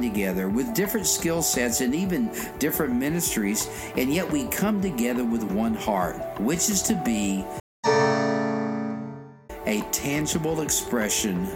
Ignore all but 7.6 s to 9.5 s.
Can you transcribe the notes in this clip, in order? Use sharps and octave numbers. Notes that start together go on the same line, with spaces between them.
A2 C#3 A3 D5 A#5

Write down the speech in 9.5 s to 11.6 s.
a tangible expression